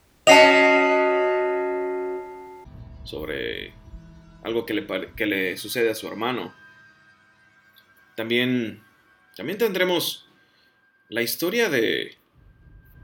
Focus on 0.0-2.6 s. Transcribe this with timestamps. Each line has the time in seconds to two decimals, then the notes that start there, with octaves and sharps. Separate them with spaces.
0.27 C#4 F#4 D#5 A5 C7 F7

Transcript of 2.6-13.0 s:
sobre algo que le, que le sucede a su hermano. También, también tendremos la historia de